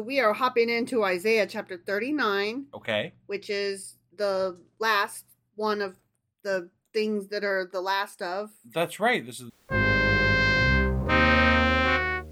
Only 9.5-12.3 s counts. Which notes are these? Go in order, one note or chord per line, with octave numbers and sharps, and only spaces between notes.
G#1 G2 C5
C2 C3
D#2 C4 D#4
F#4